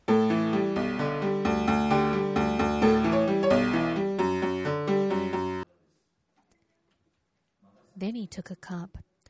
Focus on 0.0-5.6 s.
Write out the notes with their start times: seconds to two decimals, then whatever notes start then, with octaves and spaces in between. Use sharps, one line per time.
0.08 A2 A4
0.30 E3
0.53 G3
0.76 B1
0.99 D3
1.22 G3
1.45 D2
1.68 D2
1.90 D3 G4
2.13 G3
2.36 D2
2.59 D2
2.82 A2 A4
3.04 E3
3.12 C#5
3.28 G3
3.43 C#5
3.50 B1
3.73 E3
3.96 G3
4.19 F#2
4.42 F#2
4.65 D3
4.87 G3
5.10 F#2
5.33 F#2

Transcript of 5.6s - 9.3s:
Then he took a cup,